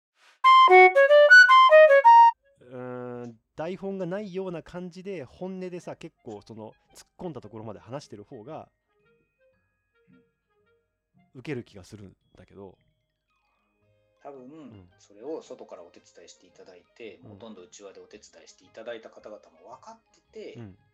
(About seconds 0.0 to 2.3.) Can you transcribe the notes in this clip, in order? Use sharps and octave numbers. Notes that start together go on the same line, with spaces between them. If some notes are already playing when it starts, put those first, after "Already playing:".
C6
F#4
C#5
D5
F#6
C6
D#5
C#5
A#5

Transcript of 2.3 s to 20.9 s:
うーん台本がないような感じで本音でさ結構その突っ込んだところまで話してる方が受ける気がするんだけど。多分、ん。それを外からお手伝いしていただいて、うん。ほとんど内輪でお手伝いしていただいた方々も分かってて、うん。